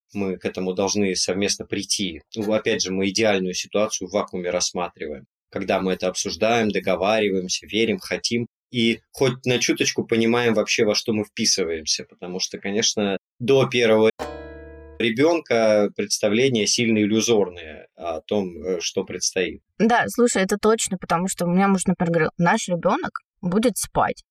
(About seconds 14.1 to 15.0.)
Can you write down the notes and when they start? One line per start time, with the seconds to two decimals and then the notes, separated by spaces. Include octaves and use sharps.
14.19 D2 D3 D#3 D#4 E4 F#4 A#4 B4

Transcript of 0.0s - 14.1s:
Мы к этому должны совместно прийти. Ну, опять же, мы идеальную ситуацию в вакууме рассматриваем когда мы это обсуждаем, договариваемся, верим, хотим, и хоть на чуточку понимаем вообще, во что мы вписываемся, потому что, конечно, до первого